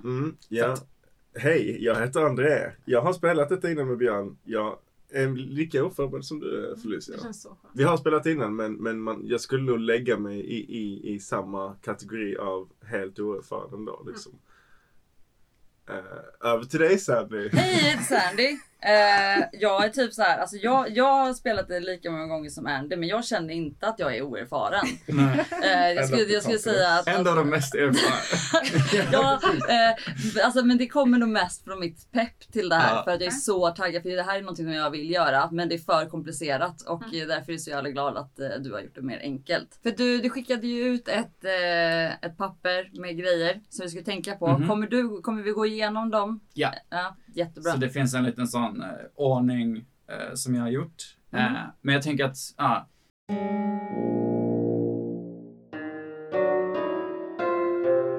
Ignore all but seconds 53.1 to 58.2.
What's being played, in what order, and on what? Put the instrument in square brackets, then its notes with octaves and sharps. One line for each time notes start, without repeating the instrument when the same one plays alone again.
[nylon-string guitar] G3 G#3
[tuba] A#1
[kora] D#3
F#3 D4
D#4 E4 A4
F4 C5 E5
C3